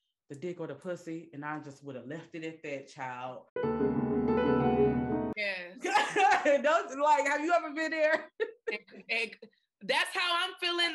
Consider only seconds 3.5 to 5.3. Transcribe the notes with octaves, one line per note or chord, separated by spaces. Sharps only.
B4
D#2 A4
C#3 G#3 B3
D#2
C#3 G#3 B3
D#2 A4
B4
C#3 G#3 B3 A4
D#2 F#5
C#3 G#3 B3
B2
A3 D#4